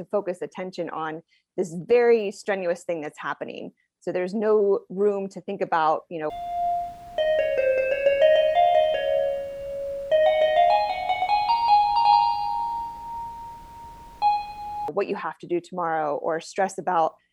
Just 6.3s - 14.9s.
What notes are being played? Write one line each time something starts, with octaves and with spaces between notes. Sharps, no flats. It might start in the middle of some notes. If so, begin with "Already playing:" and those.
Already playing: F5
D#5
C#5
C5
C5
C#5
C#5
D#5
D#5
F5
D#5
C#5
D#5
F#5
D#5
F5
G#5
F#5
F#5
F#5
G#5
A#5
G#5
A#5
G#5
A#5
G#5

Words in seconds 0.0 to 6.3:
focus attention on this very strenuous thing that's happening so there's no room to think about you know